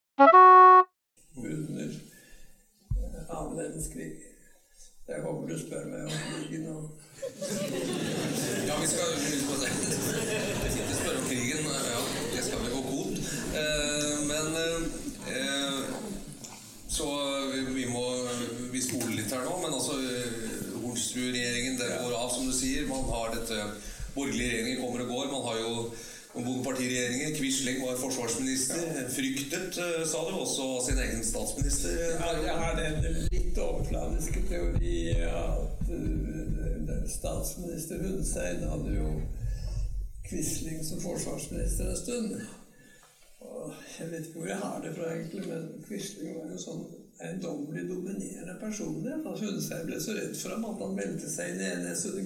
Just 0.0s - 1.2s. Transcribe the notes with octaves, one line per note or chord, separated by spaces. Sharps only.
C#4
E5
F#4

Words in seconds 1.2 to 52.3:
under eh, annen verdenskrig. Jeg håper du spør meg om krigen og Ja, vi skal ikke spørre om krigen. Ja, det skal vi gå god. Eh, men eh, Så vi må Vi spoler litt her nå, men altså Hornsrud-regjeringen den går av, som du sier. Man har dette Borgerlige regjeringer kommer og går. Man har jo Bondepartiregjeringen. Quisling var forsvarsminister. Fryktet, sa du, også sin egen statsminister. Jeg har den litt overfladiske teori at statsminister Hundsein hadde jo Quisling som forsvarsminister en stund. Og jeg vet ikke hvor jeg har det fra, egentlig, men Quisling var jo sånn eiendommelig dominerende personlighet. At Hundsein ble så redd for ham at han meldte seg inn i NS under